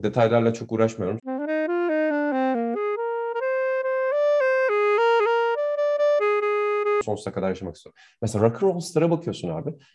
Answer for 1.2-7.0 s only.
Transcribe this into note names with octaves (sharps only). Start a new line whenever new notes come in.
C4
D4
D#4
F4
D#4
D4
C4
A#3
G#4
A#4
A#4
C5
C5
D5
C5
G#4
A#4
G#4
A#4
D5
D5
D5
G#4
G#4
G#4